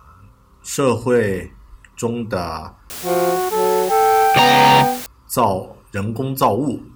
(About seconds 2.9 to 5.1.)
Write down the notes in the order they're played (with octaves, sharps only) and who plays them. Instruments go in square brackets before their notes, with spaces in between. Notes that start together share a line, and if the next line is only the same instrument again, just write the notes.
[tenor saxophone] F3 [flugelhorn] F#4
[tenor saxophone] F#3 [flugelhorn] A4
[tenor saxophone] A4 [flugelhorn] G5
[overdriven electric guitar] C#2 A#5 [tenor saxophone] B3